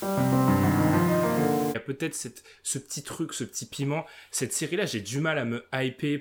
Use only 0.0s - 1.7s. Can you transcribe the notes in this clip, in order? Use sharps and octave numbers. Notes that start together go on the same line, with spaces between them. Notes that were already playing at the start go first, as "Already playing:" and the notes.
G3
C3
C4
G2
G#1
D#3
F3
D#4
A#3
D3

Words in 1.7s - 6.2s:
a peut-être cette, ce petit truc, ce petit piment. Cette série-là, j'ai du mal à me hyper